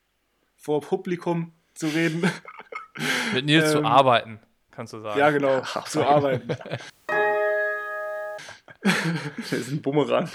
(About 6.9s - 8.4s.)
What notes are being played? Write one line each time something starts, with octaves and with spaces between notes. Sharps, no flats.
G#4 D#5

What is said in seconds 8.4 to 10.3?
das ist ein Bumerang.